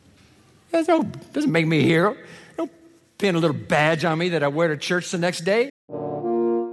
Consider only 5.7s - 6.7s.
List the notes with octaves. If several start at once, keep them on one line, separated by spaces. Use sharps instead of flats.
F#2 A#2 D3
A#3 F4